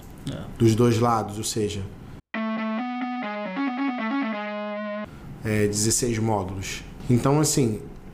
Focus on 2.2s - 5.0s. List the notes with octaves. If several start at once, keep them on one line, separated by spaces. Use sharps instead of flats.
A3
A3
B3
B3
G#3
F#3
C#4
B3
C#4
B3
A3
C#4
A3
G#3